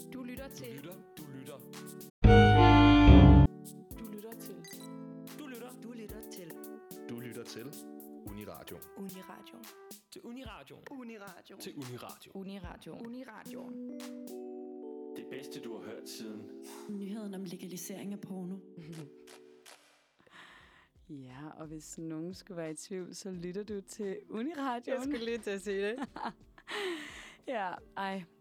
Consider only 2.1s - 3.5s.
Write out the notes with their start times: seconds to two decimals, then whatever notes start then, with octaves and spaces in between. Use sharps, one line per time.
2.24 G#1 G#2 A#4 F#5
2.55 D4 F4
3.07 C2 F#2 C#3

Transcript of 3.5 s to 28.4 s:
Du lytter til. Du lytter. Du lytter til Du lytter til Uniradio. Uniradio. Til Uniradio. Uniradio. Til Uniradio. Uniradio. Uniradio. Det bedste, du har hørt siden. Nyheden om legalisering af porno. Ja, og hvis nogen skulle være i tvivl, så lytter du til Uniradio. Jeg skulle lige til at sige det. Ja, ej.